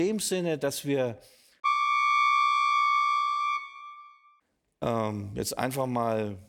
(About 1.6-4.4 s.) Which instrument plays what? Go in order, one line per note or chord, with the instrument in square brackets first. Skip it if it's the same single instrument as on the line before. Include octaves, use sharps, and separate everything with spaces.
[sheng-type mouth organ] C#6 D6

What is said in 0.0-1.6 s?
dem Sinne, dass wir